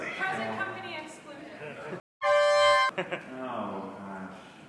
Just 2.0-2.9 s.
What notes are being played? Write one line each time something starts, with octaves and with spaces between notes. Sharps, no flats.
D5 G5 C6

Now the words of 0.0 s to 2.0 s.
Present company excluded.